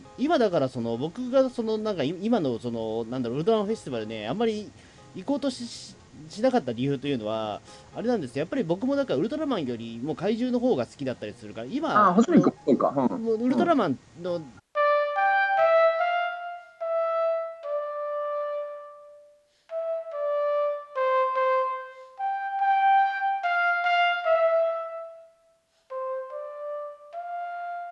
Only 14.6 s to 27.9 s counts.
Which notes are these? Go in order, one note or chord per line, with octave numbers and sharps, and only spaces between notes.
D5
G5
E5
F5
E5
D5
E5
D5
C5
C5
G5
G5
F5
F5
E5
C5
D5
F5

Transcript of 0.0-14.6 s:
今だからその僕がそのなんかい今のそのなんだろうウルトラマンフェスティバルねあんまり行こうとしししなかった理由というのはあれなんですよ。やっぱり僕もだからウルトラマンよりも怪獣の方が好きだったりするから今ああ、細うか。うん。ウルトラマンの